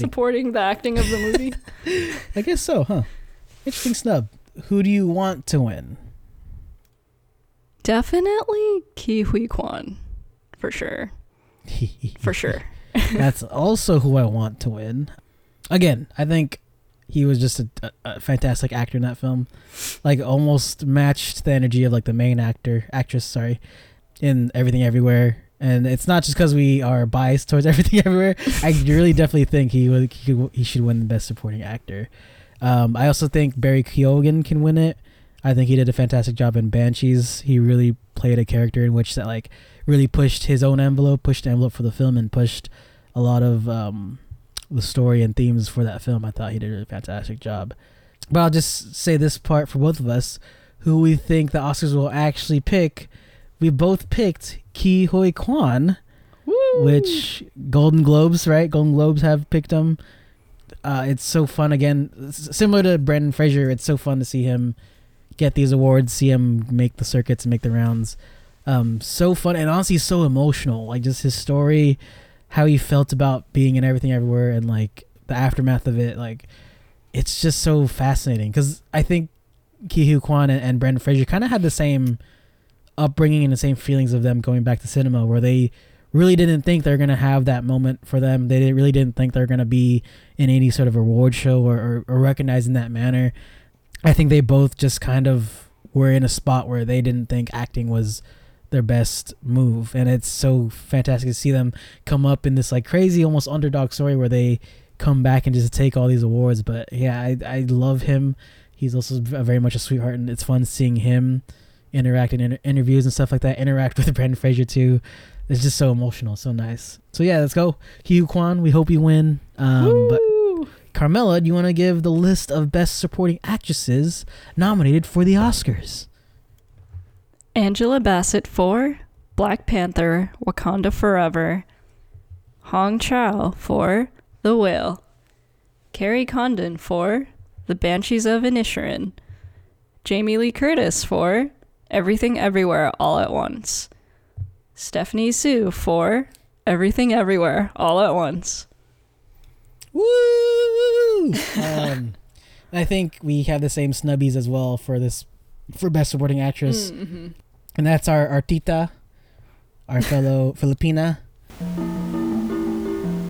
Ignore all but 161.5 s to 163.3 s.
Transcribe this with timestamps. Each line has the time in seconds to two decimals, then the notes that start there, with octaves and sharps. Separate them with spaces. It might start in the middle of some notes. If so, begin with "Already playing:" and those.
161.60 F3
161.78 A#3 E4
161.96 F3
162.14 A#3 E4
162.31 A3
162.50 E4 G4
162.67 A3
162.85 E4 G4
163.04 F3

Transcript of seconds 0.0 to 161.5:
supporting the acting of the movie. I guess so, huh? Interesting snub. Who do you want to win? Definitely Ke Huy Quan, for sure, for sure. That's also who I want to win. Again, I think he was just a, a, a fantastic actor in that film. Like almost matched the energy of like the main actor, actress, sorry, in Everything Everywhere. And it's not just because we are biased towards Everything Everywhere. I really definitely think he would he, he should win the Best Supporting Actor. Um, I also think Barry Keoghan can win it. I think he did a fantastic job in Banshees. He really played a character in which that like really pushed his own envelope, pushed the envelope for the film, and pushed a lot of um, the story and themes for that film. I thought he did a fantastic job. But I'll just say this part for both of us: who we think the Oscars will actually pick. We both picked Ke Huy Quan, Woo! which Golden Globes, right? Golden Globes have picked him. Uh, it's so fun again, s- similar to Brendan Fraser. It's so fun to see him get these awards, see him make the circuits and make the rounds. Um, so fun and honestly so emotional. Like just his story, how he felt about being in everything everywhere, and like the aftermath of it. Like it's just so fascinating because I think Ke Huy Quan and, and Brendan Fraser kind of had the same upbringing and the same feelings of them going back to cinema, where they really didn't think they're gonna have that moment for them. They really didn't think they're gonna be in any sort of award show or, or, or recognized in that manner. I think they both just kind of were in a spot where they didn't think acting was their best move, and it's so fantastic to see them come up in this like crazy, almost underdog story where they come back and just take all these awards. But yeah, I I love him. He's also very much a sweetheart, and it's fun seeing him interact in inter- interviews and stuff like that. Interact with Brendan Fraser too. It's just so emotional, so nice. So yeah, let's go, Huy Quan. We hope you win. Um, but Carmela, do you want to give the list of best supporting actresses nominated for the Oscars? Angela Bassett for Black Panther Wakanda Forever. Hong Chau for The Whale. Kerry Condon for The Banshees of Inisherin. Jamie Lee Curtis for Everything Everywhere All at Once. Stephanie Hsu for Everything Everywhere All at Once. Woo! um, I think we have the same snubbies as well for this for best supporting actress, Mm-hmm. and that's our Artita, our fellow Filipina